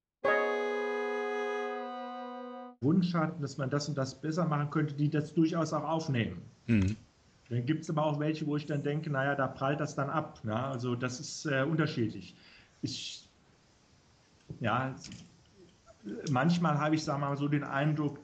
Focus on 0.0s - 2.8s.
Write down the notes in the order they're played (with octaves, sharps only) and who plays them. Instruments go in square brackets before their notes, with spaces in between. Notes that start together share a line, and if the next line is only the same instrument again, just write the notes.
[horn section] B3 C5 [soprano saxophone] G#4 [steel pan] C#5 D#5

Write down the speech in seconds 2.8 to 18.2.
Wunsch hat, dass man das und das besser machen könnte, die das durchaus auch aufnehmen. Mhm. Dann gibt es aber auch welche, wo ich dann denke, naja, da prallt das dann ab. Ne? Also das ist äh, unterschiedlich. Ich, ja, manchmal habe ich, sagen wir mal, so den Eindruck,